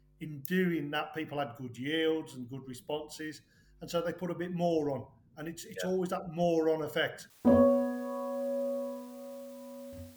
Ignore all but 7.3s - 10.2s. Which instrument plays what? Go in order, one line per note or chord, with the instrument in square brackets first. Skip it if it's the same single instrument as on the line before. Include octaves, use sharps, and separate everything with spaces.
[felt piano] B3 C#5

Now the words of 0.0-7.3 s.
in doing that, people had good yields and good responses. And so they put a bit more on. And it's, it's yeah. always that more on effect.